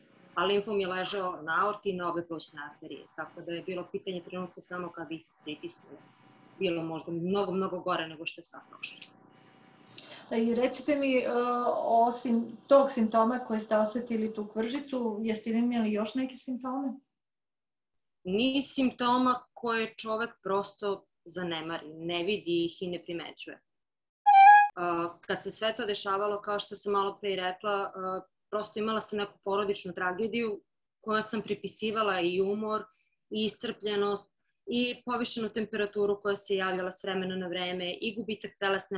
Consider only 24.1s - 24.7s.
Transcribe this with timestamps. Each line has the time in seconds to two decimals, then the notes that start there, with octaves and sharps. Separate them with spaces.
24.26 G#5
24.32 G5
24.46 G#5